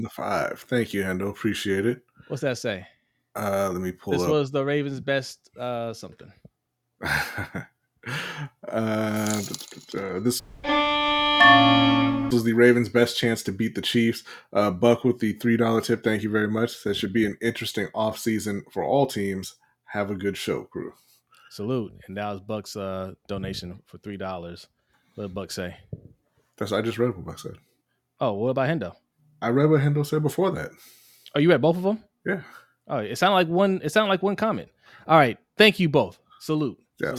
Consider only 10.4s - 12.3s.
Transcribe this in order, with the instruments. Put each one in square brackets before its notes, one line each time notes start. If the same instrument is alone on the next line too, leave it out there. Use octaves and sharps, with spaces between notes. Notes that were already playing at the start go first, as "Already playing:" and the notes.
[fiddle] D4
[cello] A#2 C#4 [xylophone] F5 C#6 A6